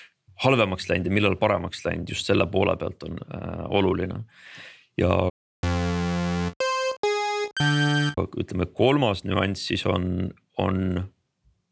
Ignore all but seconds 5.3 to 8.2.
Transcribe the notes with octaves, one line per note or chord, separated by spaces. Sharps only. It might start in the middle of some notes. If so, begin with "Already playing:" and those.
F2
C5
G#4
D3 G6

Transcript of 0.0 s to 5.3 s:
halvemaks läinud ja millal paremaks läinud, just selle poole pealt on äh, oluline. ja